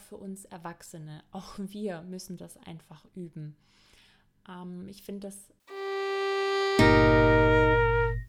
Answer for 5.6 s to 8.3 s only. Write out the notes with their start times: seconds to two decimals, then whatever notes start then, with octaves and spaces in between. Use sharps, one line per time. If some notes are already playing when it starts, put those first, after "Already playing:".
5.74 G4
6.79 G1 A#2 D#4 A#4 A#6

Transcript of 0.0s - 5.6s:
für uns Erwachsene, auch wir müssen das einfach üben. Ähm, ich finde das